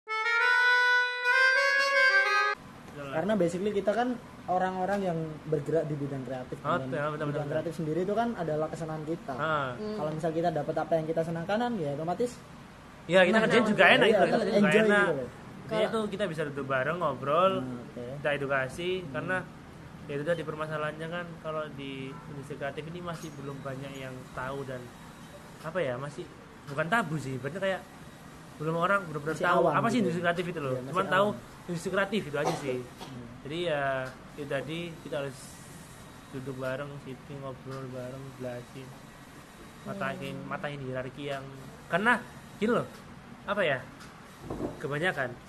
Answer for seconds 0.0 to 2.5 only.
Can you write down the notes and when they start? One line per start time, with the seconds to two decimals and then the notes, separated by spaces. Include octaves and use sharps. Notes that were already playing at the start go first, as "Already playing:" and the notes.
0.09 A4
0.25 A#4
0.39 B4
1.23 B4
1.32 C5
1.56 C#5
1.78 C#5
1.95 C5
2.10 G4
2.24 G#4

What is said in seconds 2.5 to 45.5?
Karena basically kita kan orang-orang yang bergerak di bidang kreatif. Oh, kan. betul, betul, bidang betul. kreatif sendiri itu kan adalah kesenangan kita. ah. Hmm. Kalau misal kita dapat apa yang kita senangkan kan ya otomatis ya kita Nah, kerjain juga iya, enak itu kerjain juga enak gitu itu kita bisa duduk bareng ngobrol Hmm, oke. kita edukasi karena ya itu tadi permasalahannya kan kalau di industri kreatif ini masih belum banyak yang tahu dan apa ya masih bukan tabu sih berarti kayak belum orang benar-benar tahu awam apa sih gitu. industri kreatif itu loh Iya, masih cuman tahu awam. Hmm. industri kreatif itu aja sih jadi ya itu tadi kita harus duduk bareng sitting ngobrol bareng jelasin matahin matahin hierarki yang karena gini loh apa ya kebanyakan